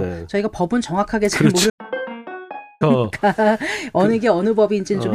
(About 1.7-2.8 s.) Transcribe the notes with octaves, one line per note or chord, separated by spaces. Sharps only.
A3
C5
A#3
F#4
G#5